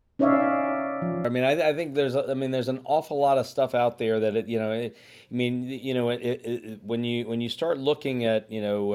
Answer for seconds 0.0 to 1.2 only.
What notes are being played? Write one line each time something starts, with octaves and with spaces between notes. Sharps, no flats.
C#4 D#4 C#5 D5 E5 F5
F3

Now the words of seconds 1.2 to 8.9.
I mean, I, I think there's I mean there's an awful lot of stuff out there that it, you know. It, I mean, you know, it, it, when you when you start looking at you know